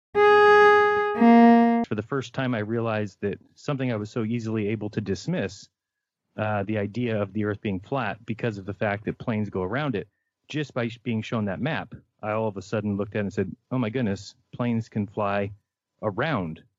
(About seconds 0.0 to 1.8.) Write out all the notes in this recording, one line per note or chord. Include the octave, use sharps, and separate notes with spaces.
G#4
A#3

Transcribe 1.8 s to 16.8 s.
for the first time I realized that something I was so easily able to dismiss, uh, the idea of the Earth being flat because of the fact that planes go around it, just by being shown that map, I all of a sudden looked at it and said, oh my goodness, planes can fly around